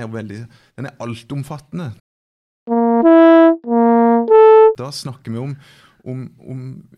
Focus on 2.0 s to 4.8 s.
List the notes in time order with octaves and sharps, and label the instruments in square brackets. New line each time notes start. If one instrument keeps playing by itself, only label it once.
[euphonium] A#3
E4
A#3
A4